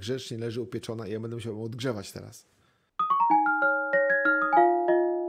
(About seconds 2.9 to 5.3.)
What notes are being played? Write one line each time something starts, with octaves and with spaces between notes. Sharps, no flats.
D#6
C#6
A#5
D#4 G#5
F6
C#5 F6
C#5 A#6
G#6
D#4 F6
D#6
G#5
F4 F5
F4 D#5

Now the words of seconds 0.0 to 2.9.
grzecznie leży upieczona i ja będę musiał ją odgrzewać teraz.